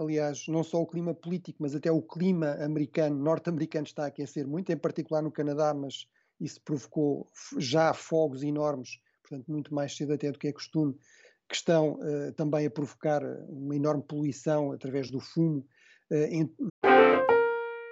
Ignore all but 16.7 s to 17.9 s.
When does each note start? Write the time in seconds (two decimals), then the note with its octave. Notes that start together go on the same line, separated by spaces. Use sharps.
16.83 D3 F3 C4 G4
16.98 A4
17.13 C5
17.29 A#4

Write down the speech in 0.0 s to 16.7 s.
Aliás, não só o clima político, mas até o clima americano, norte-americano, está a aquecer muito, em particular no Canadá, mas isso provocou já fogos enormes, portanto, muito mais cedo até do que é costume, que estão também a provocar uma enorme poluição através do fumo, em,